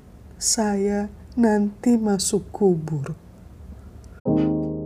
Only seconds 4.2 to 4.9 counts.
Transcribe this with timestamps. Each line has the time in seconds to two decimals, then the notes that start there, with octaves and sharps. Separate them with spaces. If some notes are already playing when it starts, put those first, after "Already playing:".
4.25 D#2 D#3 G#3 C4 D#4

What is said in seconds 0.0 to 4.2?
saya nanti masuk kubur.